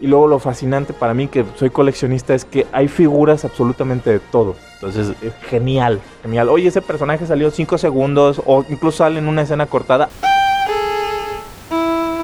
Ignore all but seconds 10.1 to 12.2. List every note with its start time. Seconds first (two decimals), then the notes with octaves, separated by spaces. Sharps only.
10.23 G5
10.66 G#4 A4
11.71 E4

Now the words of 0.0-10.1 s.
Y luego lo fascinante para mí, que soy coleccionista, es que hay figuras absolutamente de todo. Entonces, es genial, genial. Oye, ese personaje salió 5 segundos o incluso sale en una escena cortada.